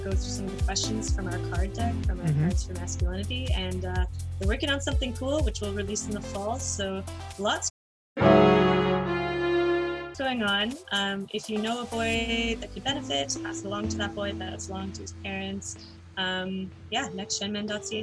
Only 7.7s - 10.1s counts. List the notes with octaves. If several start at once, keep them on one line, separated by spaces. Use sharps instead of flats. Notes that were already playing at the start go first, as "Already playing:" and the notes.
C#2 G#2 F#3 G#4 E5
F4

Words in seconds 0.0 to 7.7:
go through some of the questions from our card deck, from our Mhm. cards for masculinity, and uh, they're working on something cool, which we'll release in the fall. So lots